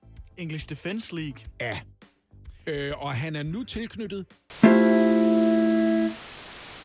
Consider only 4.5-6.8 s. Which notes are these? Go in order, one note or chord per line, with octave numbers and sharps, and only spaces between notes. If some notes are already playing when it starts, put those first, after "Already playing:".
A3 E4 F4 G4 C5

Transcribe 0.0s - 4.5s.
English Defense League. Ja. Øh, og han er nu tilknyttet